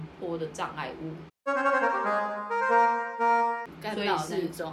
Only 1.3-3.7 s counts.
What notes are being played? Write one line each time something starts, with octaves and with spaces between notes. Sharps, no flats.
C#4 C#5
C4 C5
C#4 C#5
C4 C5
A#3 A#4
G4
G#3 G#4
A#4
C5
A#3 A#4
A#3 A#4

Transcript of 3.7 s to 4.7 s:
所以是